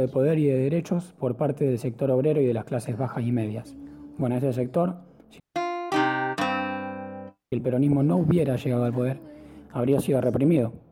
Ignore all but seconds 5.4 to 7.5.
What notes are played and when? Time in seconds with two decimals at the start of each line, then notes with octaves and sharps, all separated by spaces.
5.56 F4
5.92 C3 D#4 G4
6.38 G2 C4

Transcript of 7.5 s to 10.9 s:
el peronismo no hubiera llegado al poder, habría sido reprimido